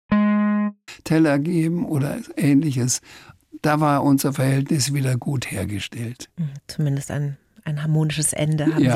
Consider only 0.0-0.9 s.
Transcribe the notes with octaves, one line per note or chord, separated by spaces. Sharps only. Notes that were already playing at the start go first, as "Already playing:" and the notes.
G#3